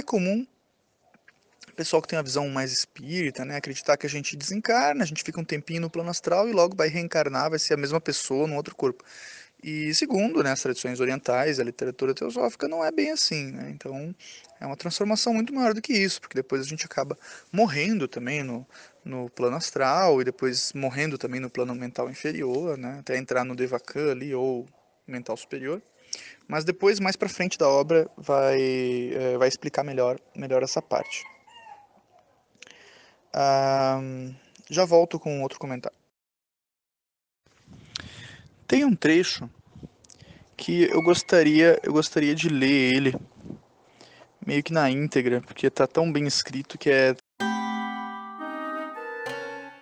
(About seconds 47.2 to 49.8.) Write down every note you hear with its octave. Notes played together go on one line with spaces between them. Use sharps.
A3 C4 G4 F#5 B5
C4 C#4 D#4
A#4 B4 A5
C4 C#4